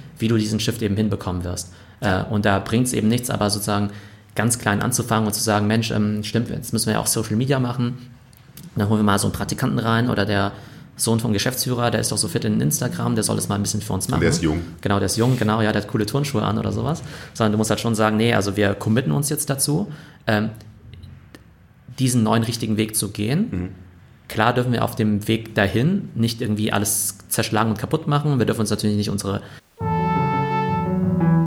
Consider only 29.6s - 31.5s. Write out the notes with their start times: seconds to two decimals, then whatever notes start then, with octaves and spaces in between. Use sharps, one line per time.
29.80 E2 A4
29.98 F#3
30.16 C#3
30.33 C#3
30.50 F#3
30.68 E2
30.86 F#3
31.03 E2
31.20 E3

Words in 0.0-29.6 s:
wie du diesen Shift eben hinbekommen wirst. Äh, und da bringt es eben nichts, aber sozusagen ganz klein anzufangen und zu sagen, Mensch, ähm, stimmt, jetzt müssen wir ja auch Social Media machen. Dann holen wir mal so einen Praktikanten rein oder der Sohn vom Geschäftsführer, der ist doch so fit in Instagram, der soll das mal ein bisschen für uns machen. Der ist jung. Genau, der ist jung, genau, ja, der hat coole Turnschuhe an oder sowas. Sondern du musst halt schon sagen, nee, also wir committen uns jetzt dazu, ähm, diesen neuen richtigen Weg zu gehen. Mhm Klar dürfen wir auf dem Weg dahin nicht irgendwie alles zerschlagen und kaputt machen. Wir dürfen uns natürlich nicht unsere